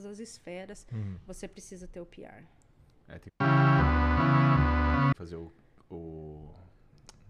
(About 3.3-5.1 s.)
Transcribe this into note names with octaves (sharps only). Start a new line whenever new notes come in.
C#3 E3 G3
D2 B3
C#3 E3
D2
C#3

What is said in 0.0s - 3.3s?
as esferas, Uhum. você precisa ter o PR. É, tem que